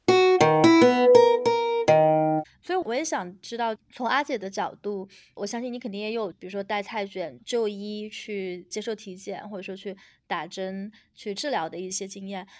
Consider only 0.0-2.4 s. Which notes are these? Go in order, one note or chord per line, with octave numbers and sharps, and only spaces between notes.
F#4
D#3
E4
B3
A#4
A#4
D#3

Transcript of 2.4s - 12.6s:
所以我也想知道，从阿姐的角度，我相信你肯定也有，比如说带菜卷就医去接受体检，或者说去。打针去治疗的一些经验。